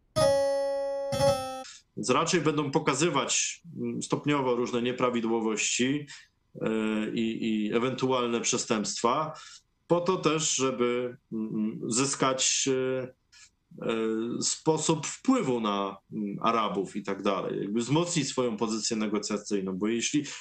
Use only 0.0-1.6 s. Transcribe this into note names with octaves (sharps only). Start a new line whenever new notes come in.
D#4
C#4
C4
C#4
C4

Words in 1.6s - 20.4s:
Więc raczej będą pokazywać mm, stopniowo różne nieprawidłowości i, i ewentualne przestępstwa, po to też, żeby mm, zyskać E, sposób wpływu na mm, Arabów i tak dalej, jakby wzmocnić swoją pozycję negocjacyjną, bo jeśli